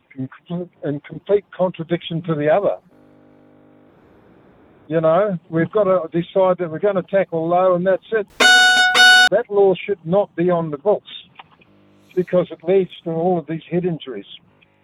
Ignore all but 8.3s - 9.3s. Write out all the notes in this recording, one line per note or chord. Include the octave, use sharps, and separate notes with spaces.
F#5
F#5